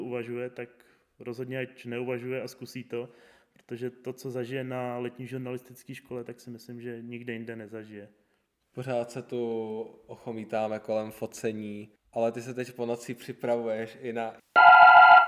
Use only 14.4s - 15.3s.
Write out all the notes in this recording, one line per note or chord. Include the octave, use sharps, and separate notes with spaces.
F5 F#5 G#5 A5 B5 F6